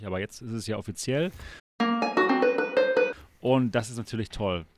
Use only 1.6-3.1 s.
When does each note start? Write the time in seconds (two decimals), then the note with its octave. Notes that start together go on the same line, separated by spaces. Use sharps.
1.80 A#3
2.02 G#5
2.17 F#4
2.29 C4
2.42 B4
2.58 B4
2.77 C5
2.97 B4